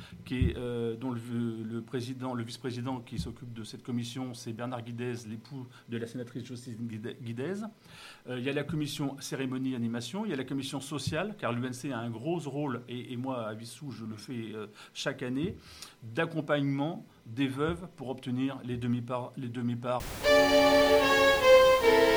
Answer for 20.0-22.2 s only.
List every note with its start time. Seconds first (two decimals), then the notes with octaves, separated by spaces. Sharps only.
20.25 C#4 F#4 A4 D5
21.04 C#5
21.42 C5
21.82 C4 E4 A4 A#4